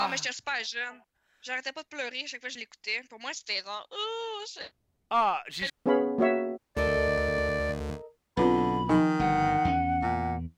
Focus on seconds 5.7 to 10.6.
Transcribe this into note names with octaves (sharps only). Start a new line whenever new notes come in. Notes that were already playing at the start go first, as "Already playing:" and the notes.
B3 C#4 G#4 C#5 F5 B5
A#3 F#4 C#5 E5
D2 A4 A#4 D5 D#5
B1 D3 C4 F4 B4 B5
D#3 F3 D#4 G#5
G1 G2 F#5
E2 C#4
E2 A#2